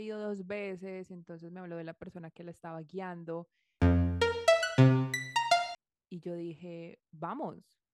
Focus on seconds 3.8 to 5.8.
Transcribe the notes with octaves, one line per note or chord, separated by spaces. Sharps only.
F2
A#4
E5
F#6
C3
B6
A#5
F5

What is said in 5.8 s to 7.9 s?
y yo dije, vamos.